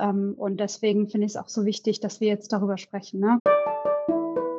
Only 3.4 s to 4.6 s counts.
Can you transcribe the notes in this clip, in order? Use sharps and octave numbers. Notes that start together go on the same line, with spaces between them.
D5
A5
D5
E4
B4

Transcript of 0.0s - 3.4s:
Ähm, und deswegen finde ich es auch so wichtig, dass wir jetzt darüber sprechen, ne,